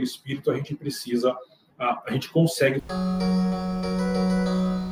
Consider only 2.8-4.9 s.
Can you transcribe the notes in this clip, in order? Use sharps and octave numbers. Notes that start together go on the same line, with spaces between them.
F#3 G#4
F#3 A#4
F#3
F#3 A#4
B4
F#3 A#4
B4
F#3 D#4